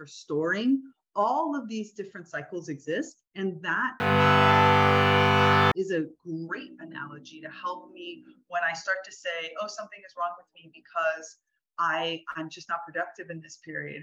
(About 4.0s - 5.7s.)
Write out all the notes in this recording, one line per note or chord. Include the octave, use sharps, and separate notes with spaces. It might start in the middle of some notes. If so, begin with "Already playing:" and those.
Already playing: G2 D3 B3
B4 E5
A4 D5